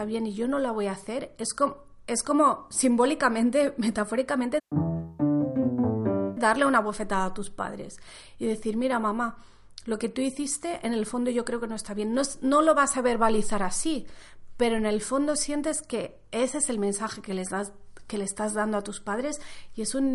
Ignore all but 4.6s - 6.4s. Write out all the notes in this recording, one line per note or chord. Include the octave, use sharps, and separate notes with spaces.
D3
E2 E3
D3 D4
C3 C4
C4
B2 B3
B3
A2 A3
G2 G3